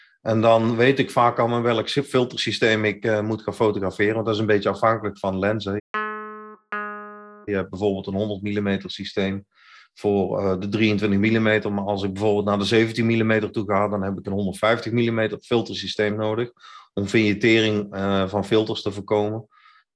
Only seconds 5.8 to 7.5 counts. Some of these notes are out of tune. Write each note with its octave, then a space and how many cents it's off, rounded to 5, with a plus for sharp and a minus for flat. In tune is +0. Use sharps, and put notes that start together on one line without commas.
G#3 +45
G#3 +0